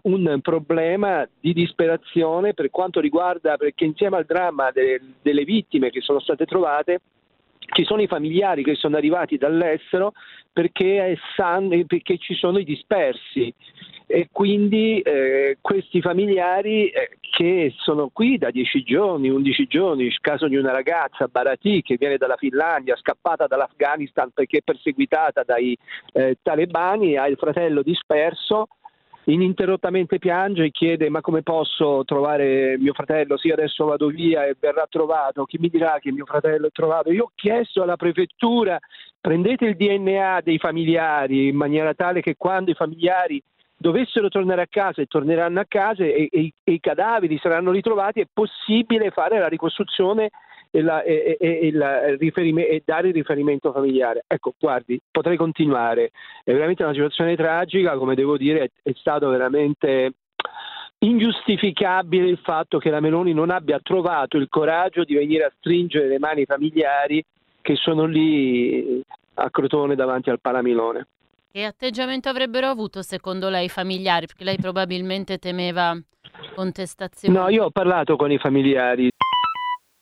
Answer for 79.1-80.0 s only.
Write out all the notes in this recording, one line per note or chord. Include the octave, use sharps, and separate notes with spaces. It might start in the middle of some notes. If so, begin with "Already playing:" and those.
C6
B5
E6
B5